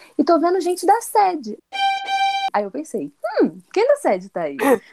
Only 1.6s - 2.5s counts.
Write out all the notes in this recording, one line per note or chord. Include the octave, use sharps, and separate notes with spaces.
G5
G5